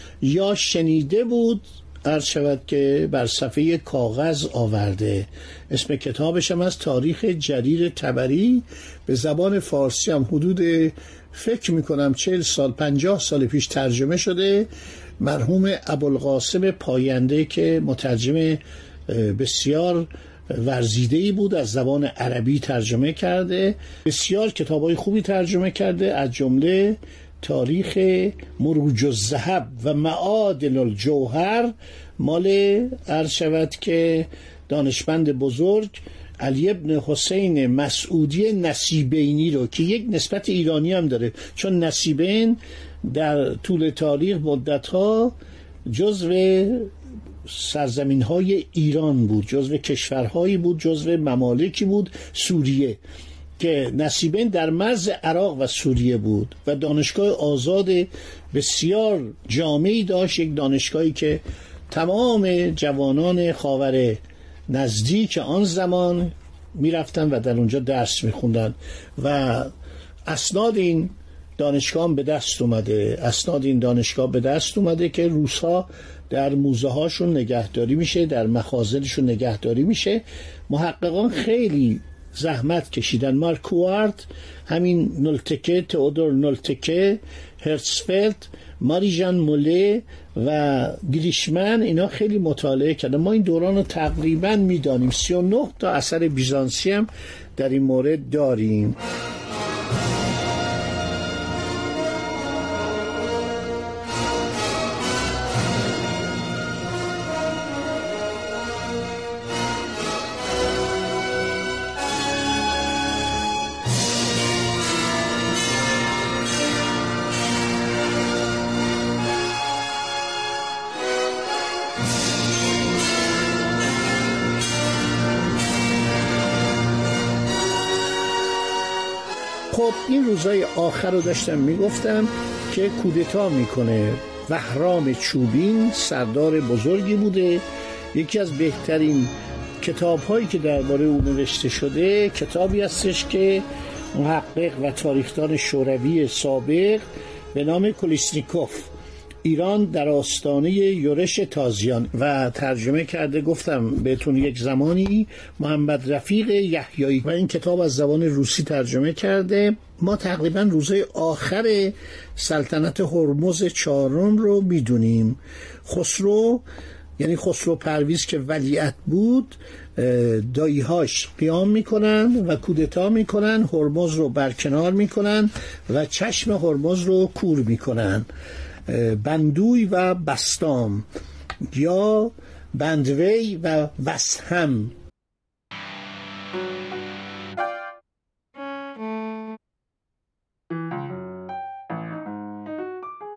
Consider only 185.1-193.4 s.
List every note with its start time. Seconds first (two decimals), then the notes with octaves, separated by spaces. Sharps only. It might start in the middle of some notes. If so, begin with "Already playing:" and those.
185.72 G2 E3
186.53 F#3
186.91 F#4
187.57 F4 D5 G5
188.56 C#4
188.99 A3
190.70 E3
190.91 C#2
191.09 F#2
191.49 G5
191.90 A1
192.11 D#4
192.26 G#2
192.66 D#4
192.78 F#4
193.03 D6
193.21 G#4